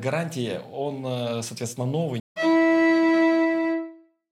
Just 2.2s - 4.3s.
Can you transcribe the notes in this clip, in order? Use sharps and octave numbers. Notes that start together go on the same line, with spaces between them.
E4 E5